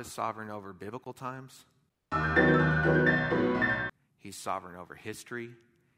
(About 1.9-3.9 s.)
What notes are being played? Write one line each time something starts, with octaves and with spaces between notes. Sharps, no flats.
D#2 E6
G6
D#3 F#3 B3 A6
G6
E6
D#2 F#6
F#6
D#3 F#3 B3 F#6
G6
B1 A6
A2 F#3 B3
B1
A6
G6